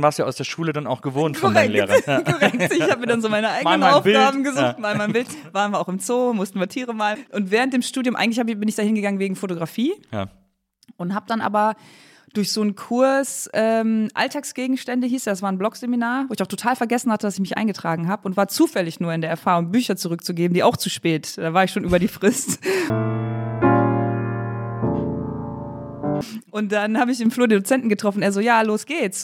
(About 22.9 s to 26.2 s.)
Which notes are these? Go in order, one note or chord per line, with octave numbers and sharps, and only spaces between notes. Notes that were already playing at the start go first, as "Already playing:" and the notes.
Already playing: A#2 A3 E4
A#2 G3 C#4 F4
E2 C#3 F3 A3
D3 G3